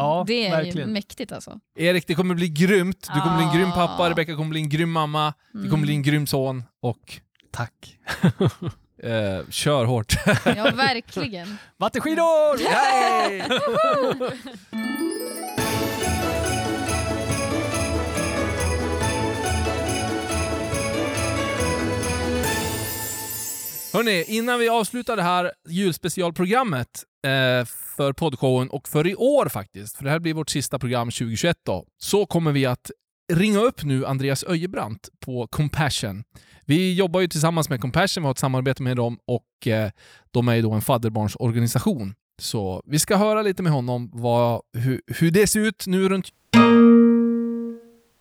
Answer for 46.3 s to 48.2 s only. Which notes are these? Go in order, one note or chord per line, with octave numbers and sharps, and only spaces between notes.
A#3 D#5